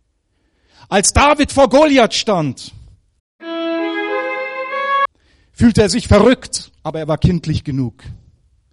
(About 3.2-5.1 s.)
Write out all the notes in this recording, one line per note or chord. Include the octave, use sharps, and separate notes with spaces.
E4
G#4
C5
C#5